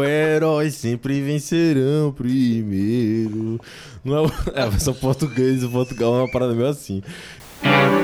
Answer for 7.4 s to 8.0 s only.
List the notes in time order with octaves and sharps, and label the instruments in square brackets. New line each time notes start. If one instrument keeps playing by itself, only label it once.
[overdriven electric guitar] C#3 [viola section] E3 G3 D4 G4 C#5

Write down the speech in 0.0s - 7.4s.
Heróis sempre vencerão primeiro. Não é, é a versão portuguesa, o Portugal é uma parada meio assim.